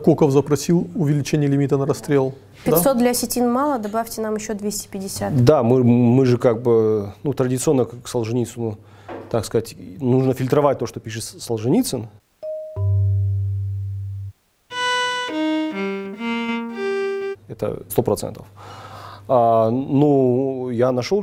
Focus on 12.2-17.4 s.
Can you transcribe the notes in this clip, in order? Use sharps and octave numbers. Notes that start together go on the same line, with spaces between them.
D#5
G2
B4
D#4
G3
A#3
G4